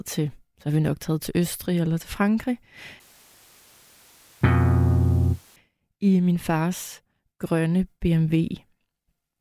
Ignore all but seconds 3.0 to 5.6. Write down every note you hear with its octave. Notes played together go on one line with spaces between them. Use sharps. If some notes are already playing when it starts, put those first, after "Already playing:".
F2 B2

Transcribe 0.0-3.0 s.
til, så har vi nok taget til Østrig eller til Frankrig,